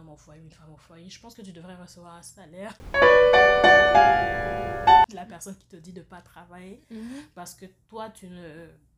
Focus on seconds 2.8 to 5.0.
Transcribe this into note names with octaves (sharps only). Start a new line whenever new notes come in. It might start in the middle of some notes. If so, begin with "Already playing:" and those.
C#5
B4 D5
D5 F#5
D5 F#5
F5 G#5
F#5 A5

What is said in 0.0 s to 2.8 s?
homme au foyer, une femme au foyer, je pense que tu devrais recevoir un salaire